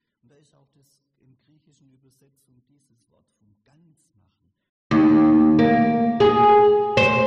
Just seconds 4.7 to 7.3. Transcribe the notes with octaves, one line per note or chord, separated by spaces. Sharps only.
D#2
A#3
G#4
C5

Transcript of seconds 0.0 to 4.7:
Und da ist auch das im griechischen Übersetzung dieses Wort vom Ganzmachen.